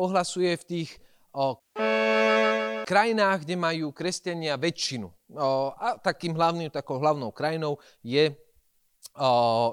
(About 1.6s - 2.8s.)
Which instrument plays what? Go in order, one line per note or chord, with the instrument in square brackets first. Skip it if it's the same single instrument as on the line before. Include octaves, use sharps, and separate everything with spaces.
[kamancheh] A3 C#5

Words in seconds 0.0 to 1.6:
ohlasuje v tých o,